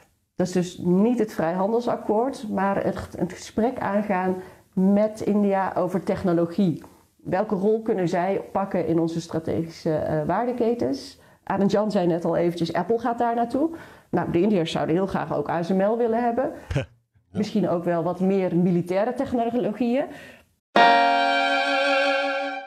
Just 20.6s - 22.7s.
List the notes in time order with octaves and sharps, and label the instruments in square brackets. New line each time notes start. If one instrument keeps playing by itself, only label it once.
[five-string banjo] A#3 [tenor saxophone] C#4 [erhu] G5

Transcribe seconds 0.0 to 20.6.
Dat is dus niet het vrijhandelsakkoord, maar het, het gesprek aangaan met India over technologie. Welke rol kunnen zij pakken in onze strategische uh, waardeketens? Arend Jan zei net al eventjes, Apple gaat daar naartoe. Nou, de Indiërs zouden heel graag ook ASML willen hebben. Misschien ook wel wat meer militaire technologieën.